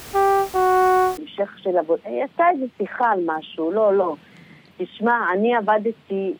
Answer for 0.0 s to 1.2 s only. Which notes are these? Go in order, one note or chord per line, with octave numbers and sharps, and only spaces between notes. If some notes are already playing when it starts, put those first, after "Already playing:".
G4
F#4